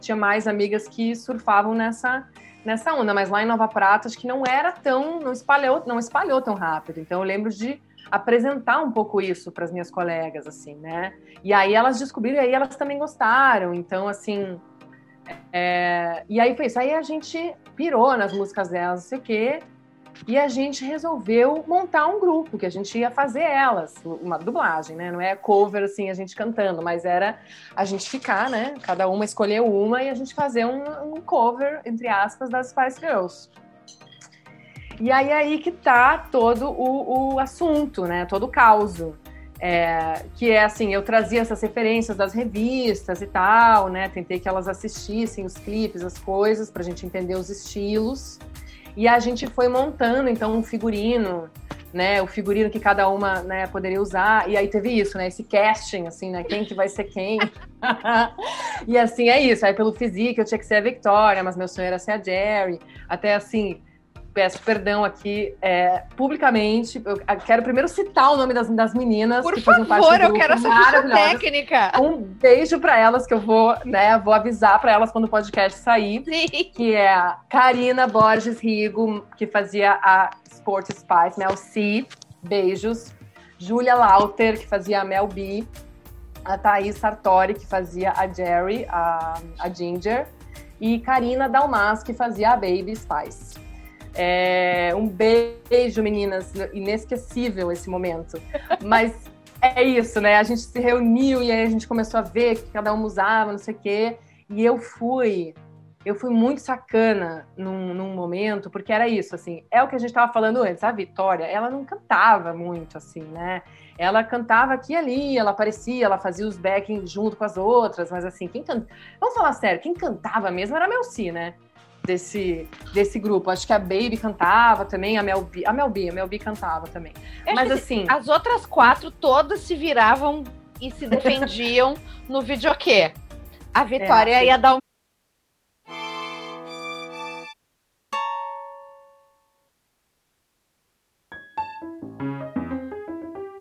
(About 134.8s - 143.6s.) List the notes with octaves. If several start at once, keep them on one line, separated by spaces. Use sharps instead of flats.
E3 B3 A4 C6 D6
D6
A5 D6
C#5 A5 A#5
G#6
A5
E4
A1
C#3
D#5
E2
C4
G#4
E4
E4
G4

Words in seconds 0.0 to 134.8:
tinha mais amigas que surfavam nessa nessa onda, mas lá em Nova Prata acho que não era tão, não espalhou, não espalhou tão rápido. Então eu lembro de apresentar um pouco isso para as minhas colegas, assim, né? E aí elas descobriram, e aí elas também gostaram. Então, assim, é, e aí foi isso. Aí a gente pirou nas músicas delas, não sei o quê, e a gente resolveu montar um grupo que a gente ia fazer elas, uma dublagem, né? Não é cover assim a gente cantando, mas era a gente ficar, né? Cada uma escolher uma e a gente fazer um, um cover entre aspas das Spice Girls. E aí aí que tá todo o, o assunto, né? Todo o caos. É, que é assim, eu trazia essas referências das revistas e tal, né? Tentei que elas assistissem os clipes, as coisas, pra gente entender os estilos. E a gente foi montando, então, um figurino, né? O figurino que cada uma né, poderia usar. E aí teve isso, né? Esse casting, assim, né? Quem que vai ser quem? e assim, é isso. Aí pelo physique eu tinha que ser a Victoria, mas meu sonho era ser a Jerry. Até assim, peço perdão aqui é, publicamente. Eu quero primeiro citar o nome das, das meninas Por que faziam parte favor, do eu quero essa ficha técnica. Um beijo para elas que eu vou, né, vou avisar para elas quando o podcast sair, Sim. que é a Karina Borges Rigo, que fazia a Sport Spice, Mel C, beijos. Júlia Lauter, que fazia a Mel B. A Thaís Sartori, que fazia a Jerry, a, a Ginger. E Karina Dalmas, que fazia a Baby Spice. É, um beijo, meninas. Inesquecível esse momento. Mas é isso, né? A gente se reuniu e aí a gente começou a ver que cada um usava, não sei o quê. E eu fui, eu fui muito sacana num, num momento, porque era isso, assim, é o que a gente estava falando antes. A Vitória, ela não cantava muito, assim, né? Ela cantava aqui e ali, ela aparecia, ela fazia os backing junto com as outras, mas assim, quem canta... Vamos falar sério, quem cantava mesmo era a Mel C, né? Desse, desse grupo. Acho que a Baby cantava também, a Mel B, a Mel B, a Mel B cantava também. Eu Mas assim, As outras quatro todas se viravam e se defendiam no videokê. A Vitória É, ia dar um